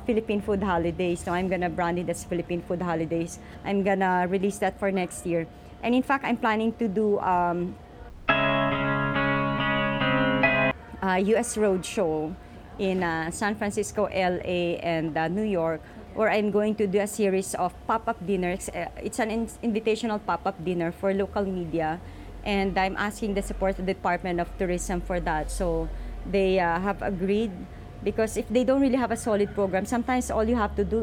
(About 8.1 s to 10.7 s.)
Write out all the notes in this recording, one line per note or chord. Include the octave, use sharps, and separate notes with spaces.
C#3 G#3 C#4 E5 G#5
C#3 G#3 C#4
C#3 G#3 C#4
C#3 G#3 C#4
C#3 G#3 C4
C#3 G#3 C4 E5 G#5